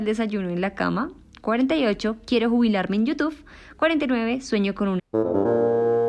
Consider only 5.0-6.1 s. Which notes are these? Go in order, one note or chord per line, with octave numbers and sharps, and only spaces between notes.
A2
F2
G2
A#2